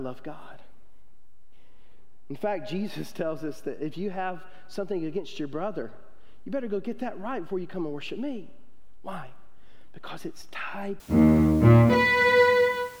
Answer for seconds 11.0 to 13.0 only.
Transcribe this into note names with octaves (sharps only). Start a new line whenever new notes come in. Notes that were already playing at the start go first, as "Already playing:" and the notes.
D#2
A#2
B4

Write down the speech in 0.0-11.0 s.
love God. In fact, Jesus tells us that if you have something against your brother, you better go get that right before you come and worship me. Why? Because it's tied